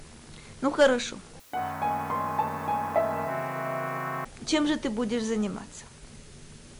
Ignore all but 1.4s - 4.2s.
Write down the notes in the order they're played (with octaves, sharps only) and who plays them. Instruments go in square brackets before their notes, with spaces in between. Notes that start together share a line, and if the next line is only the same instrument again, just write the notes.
[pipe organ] F#2 D#3 A3 C#4 [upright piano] F#5
[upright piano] G#5
C6
A5
G#5
E5
[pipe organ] C#3 E3 C4 F#4